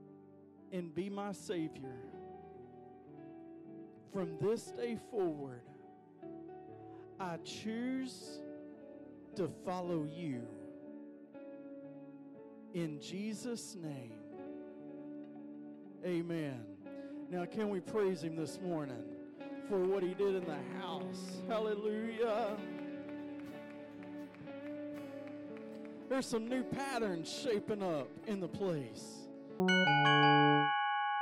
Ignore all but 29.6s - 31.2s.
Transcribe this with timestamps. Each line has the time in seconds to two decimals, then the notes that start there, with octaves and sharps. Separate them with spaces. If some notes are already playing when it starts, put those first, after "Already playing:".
Already playing: F#3
29.68 F#6 C#7 F#7
29.86 D3 G#5
30.05 C#6 G#6 D7 F#7
30.23 G#5